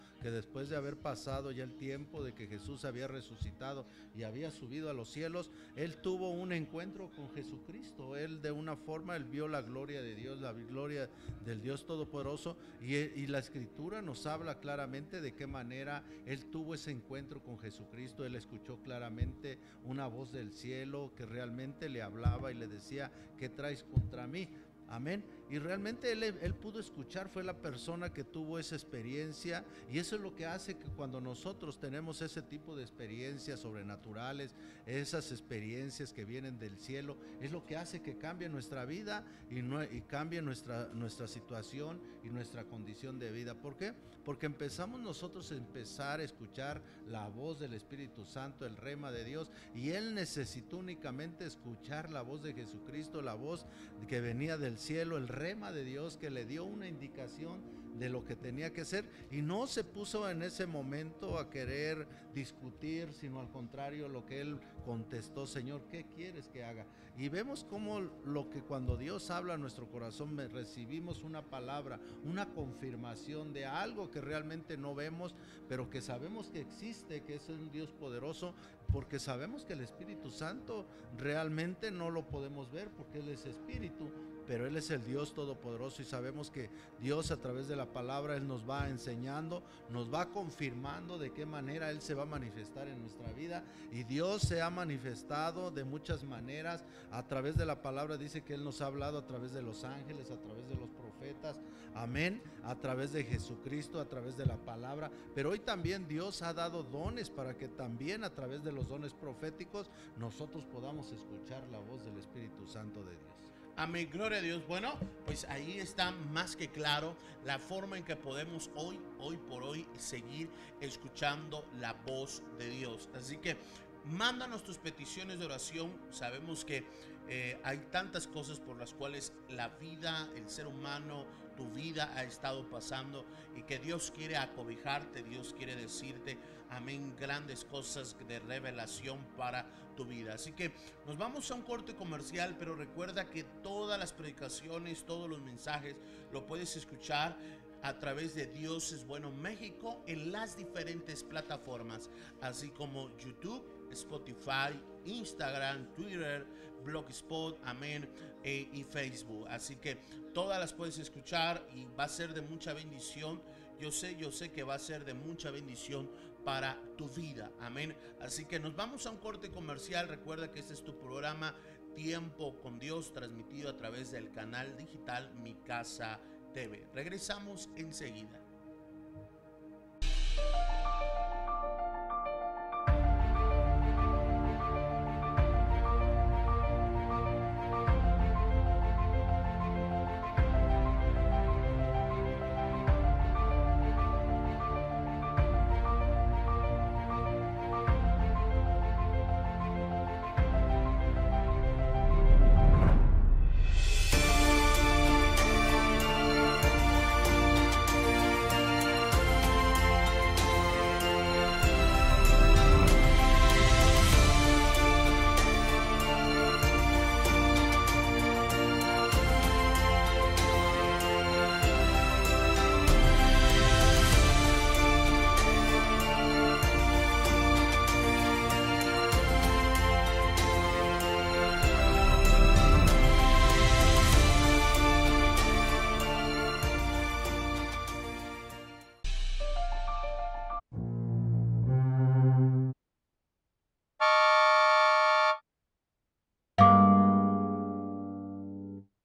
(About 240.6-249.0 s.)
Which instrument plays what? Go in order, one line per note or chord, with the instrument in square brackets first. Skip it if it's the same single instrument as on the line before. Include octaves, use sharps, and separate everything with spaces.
[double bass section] A#1
C3
[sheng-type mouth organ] D#5 A5 C#6 D6 F6
[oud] G2 G#3 A#3 [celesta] F5 D6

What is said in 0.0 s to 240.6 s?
que después de haber pasado ya el tiempo de que Jesús había resucitado y había subido a los cielos, Él tuvo un encuentro con Jesucristo, Él de una forma, Él vio la gloria de Dios, la gloria del Dios Todopoderoso y, y la escritura nos habla claramente de qué manera él tuvo ese encuentro con Jesucristo. Él escuchó claramente una voz del cielo que realmente le hablaba y le decía, ¿qué traes contra mí? Amén. Y realmente él, pudo escuchar, fue la persona que tuvo esa experiencia. Y eso es lo que hace que cuando nosotros tenemos ese tipo de experiencias sobrenaturales, esas experiencias que vienen del cielo, es lo que hace que cambie nuestra vida y, cambie nuestra, nuestra situación y nuestra condición de vida. ¿Por qué? Porque empezamos nosotros a empezar a escuchar la voz del Espíritu Santo, el rema de Dios. Y él necesitó únicamente escuchar la voz de Jesucristo, la voz que venía del cielo, el rema de Dios que le dio una indicación de lo que tenía que ser y no se puso en ese momento a querer discutir, sino al contrario lo que él contestó, Señor, ¿qué quieres que haga? Y vemos como lo que cuando Dios habla a nuestro corazón recibimos una palabra, una confirmación de algo que realmente no vemos, pero que sabemos que existe, que es un Dios poderoso, porque sabemos que el Espíritu Santo realmente no lo podemos ver porque Él es Espíritu, pero Él es el Dios Todopoderoso y sabemos que Dios a través de la palabra Él nos va enseñando, nos va confirmando de qué manera Él se va a manifestar en nuestra vida. Y Dios se ha manifestado de muchas maneras. A través de la palabra, dice que Él nos ha hablado a través de los ángeles, a través de los profetas, amén, a través de Jesucristo, a través de la palabra, pero hoy también Dios ha dado dones para que también a través de los dones proféticos nosotros podamos escuchar la voz del Espíritu Santo de Dios. Amén, gloria a Dios. Bueno, pues ahí está más que claro la forma en que podemos hoy, hoy por hoy, seguir escuchando la voz de Dios. Así que Mándanos tus peticiones de oración. Sabemos que eh, hay tantas cosas por las cuales la vida, el ser humano, tu vida ha estado pasando y que Dios quiere acobijarte, Dios quiere decirte, amén, grandes cosas de revelación para tu vida. Así que nos vamos a un corte comercial, pero recuerda que todas las predicaciones, todos los mensajes, lo puedes escuchar a través de Dios es Bueno México en las diferentes plataformas, así como YouTube Spotify, Instagram, Twitter, Blogspot, amén, e, y Facebook. Así que todas las puedes escuchar y va a ser de mucha bendición. Yo sé, yo sé que va a ser de mucha bendición para tu vida. Amén. Así que nos vamos a un corte comercial. Recuerda que este es tu programa Tiempo con Dios transmitido a través del canal digital Mi Casa TV. Regresamos enseguida.